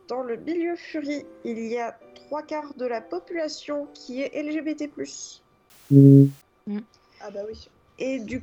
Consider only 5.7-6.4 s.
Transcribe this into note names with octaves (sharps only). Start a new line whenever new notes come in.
C#3